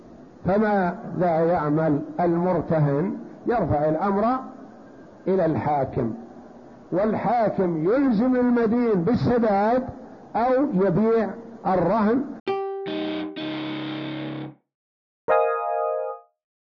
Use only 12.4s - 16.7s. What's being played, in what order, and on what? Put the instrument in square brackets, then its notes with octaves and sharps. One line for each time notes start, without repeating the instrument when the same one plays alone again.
[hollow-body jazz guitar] G4
[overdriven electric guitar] F#2 D#4
C#2 D#4
[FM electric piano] A#4 C5 D#5 F5 G#5 D#6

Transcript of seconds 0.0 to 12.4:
فماذا يعمل؟ المرتهن يرفع الأمر إلى الحاكم والحاكم يلزم المدين بالسداد أو يبيع الرهن